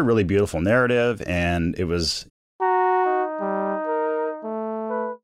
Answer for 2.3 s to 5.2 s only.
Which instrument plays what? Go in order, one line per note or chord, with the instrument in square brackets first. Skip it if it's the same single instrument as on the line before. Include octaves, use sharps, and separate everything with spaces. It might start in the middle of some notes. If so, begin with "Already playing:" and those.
[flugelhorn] F#4 [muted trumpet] A#5
[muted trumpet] D#4
[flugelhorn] G3
A#4
A3
[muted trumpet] B4